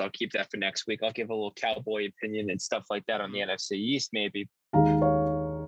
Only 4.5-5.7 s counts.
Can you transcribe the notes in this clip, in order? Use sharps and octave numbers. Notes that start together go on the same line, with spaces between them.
D#2 D#3 G#3 F5 A#5
C#5 F5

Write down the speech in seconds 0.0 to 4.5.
I'll keep that for next week. I'll give a little cowboy opinion and stuff like that on the NFC East, maybe.